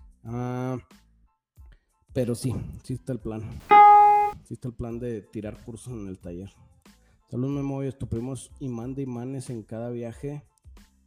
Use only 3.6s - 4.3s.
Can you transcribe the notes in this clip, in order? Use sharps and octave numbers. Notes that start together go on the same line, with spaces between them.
G#4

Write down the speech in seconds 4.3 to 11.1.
Sí está el plan de tirar cursos en el taller. Saludos Memo, estupimos imán de imanes en cada viaje.